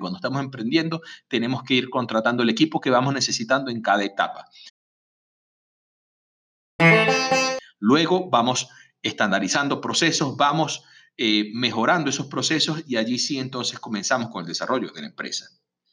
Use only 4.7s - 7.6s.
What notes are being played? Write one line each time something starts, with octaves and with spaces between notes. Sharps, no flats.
E3
A3
C4
C4